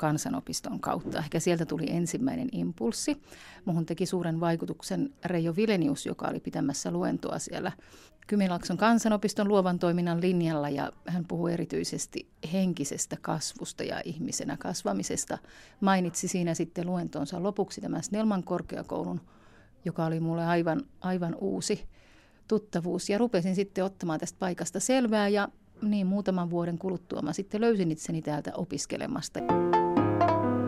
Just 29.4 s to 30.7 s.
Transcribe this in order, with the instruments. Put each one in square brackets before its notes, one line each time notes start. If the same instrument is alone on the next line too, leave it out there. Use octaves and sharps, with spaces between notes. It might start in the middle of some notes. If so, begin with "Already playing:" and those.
Already playing: [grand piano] B3 F4
[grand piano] F3 [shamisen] A4
[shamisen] A4
[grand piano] G#2 [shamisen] G#4
[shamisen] F4
E4
[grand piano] B3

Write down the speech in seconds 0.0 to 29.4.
kansanopiston kautta. Ehkä sieltä tuli ensimmäinen impulssi. Muhun teki suuren vaikutuksen Reijo Vilenius, joka oli pitämässä luentoa siellä Kymenlaakson kansanopiston luovan toiminnan linjalla ja hän puhui erityisesti henkisestä kasvusta ja ihmisenä kasvamisesta. Mainitsi siinä sitten luentonsa lopuksi tämän Snellman korkeakoulun, joka oli mulle aivan, aivan uusi tuttavuus. Ja rupesin sitten ottamaan tästä paikasta selvää ja niin muutaman vuoden kuluttua mä sitten löysin itseni täältä opiskelemasta